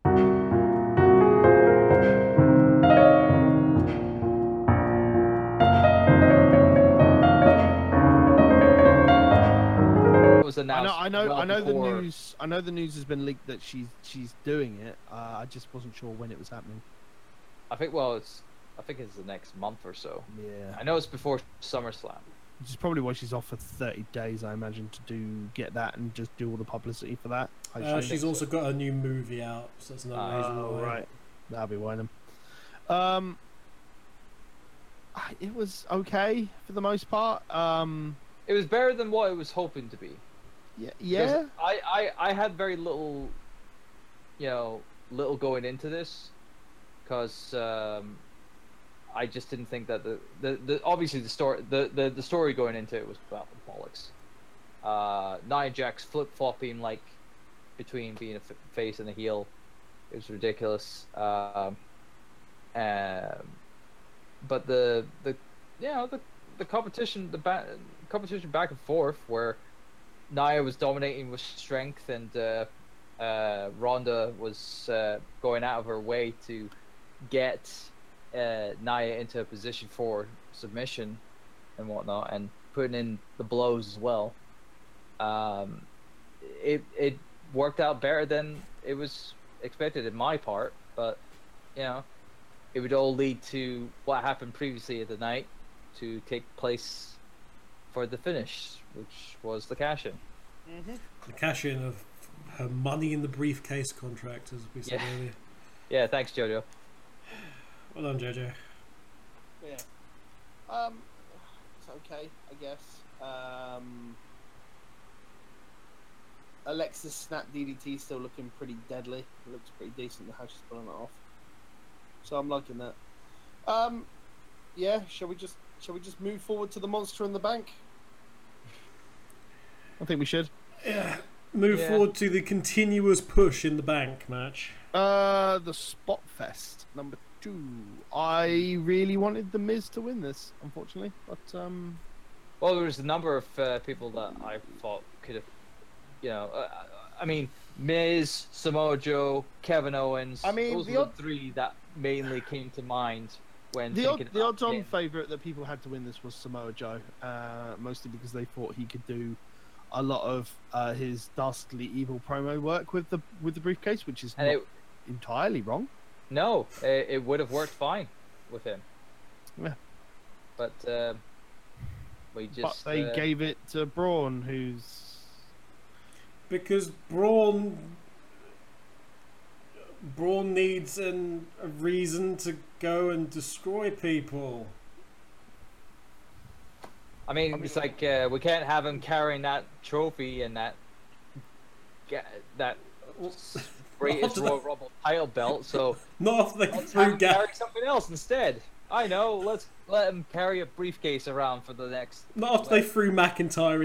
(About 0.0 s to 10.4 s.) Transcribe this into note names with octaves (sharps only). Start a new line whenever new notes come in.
C2 F#4
A#2
C2 F#4
G#4
A#2 C5
A#4
C2 C5
C3 D#3
C2 F5
D#5
C#5
D#5
C3 D#3
A#1
A#2
A#1
A#2
F#1 F5
D#5
F2 C3 D#3 C5
D#5
C#5
F#1 C#5
C#5
F2 C3 D#3 D#5
F5
C#5
F1 D#5
D#2 C#3
C#5
F1 D#5
C5
C#5
C#5
D#2 C#3 C5
F5
G#1 D#5
F#2 D#3
G#4
A#4
C5
C#5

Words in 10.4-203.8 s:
was announced. I know, I know, well I know before- the news. I know the news has been leaked that she's she's doing it. Uh, I just wasn't sure when it was happening. I think well, it's I think it's the next month or so. Yeah, I know it's before SummerSlam. which is probably why she's off for thirty days. I imagine to do get that and just do all the publicity for that. Uh, she's also got a new movie out, so that's another reason Oh, why. right. That'll be one. of Um, it was okay for the most part. Um, It was better than what it was hoping to be. yeah, yeah. I, I, I had very little, you know, little going into this, because um, I just didn't think that the, the, the obviously the story the, the, the story going into it was about the bollocks. Uh, Nia Jax flip flopping like between being a f- face and a heel, it was ridiculous. Um, um, but the the you know the the competition the ba- competition back and forth where Nia was dominating with strength, and uh, uh, Ronda was uh, going out of her way to get uh, Nia into a position for submission and whatnot, and putting in the blows as well. Um, it it worked out better than it was expected in my part, but you know, it would all lead to what happened previously of the night to take place for the finish, which was the cash in. The cash in of her money in the briefcase contract, as we said Yeah. earlier. Yeah, thanks, Jojo. Well done, JoJo. Yeah. Um, it's okay, I guess. Um, Alexa's Snap DDT still looking pretty deadly. It looks pretty decent how she's pulling it off. So I'm liking that. Um, yeah. Shall we just shall we just move forward to the monster in the bank? I think we should. Yeah. Move Yeah. forward to the continuous push in the bank match. Uh, the Spot Fest number two. I really wanted the Miz to win this, unfortunately, but um, Well, there was a number of uh, people that I thought could have, you know, uh, I mean, Miz, Samoa Joe, Kevin Owens. I mean, those the were odd- the three that mainly came to mind when the odd, the odds-on favourite that people had to win this was Samoa Joe, uh, mostly because they thought he could do a lot of uh, his dastardly evil promo work with the with the briefcase, which is And not it, entirely wrong. no, it, it would have worked fine with him. Yeah. But uh, we just but they uh, gave it to Braun, who's because Braun Braun needs an, a reason to go and destroy people. I mean, I mean- it's like uh, we can't have him carrying that trophy and that that greatest After Royal that- Rumble title belt. So Not after they let's have threw him carry something else instead. I know. Let's let him carry a briefcase around for the next. not after they threw McIntyre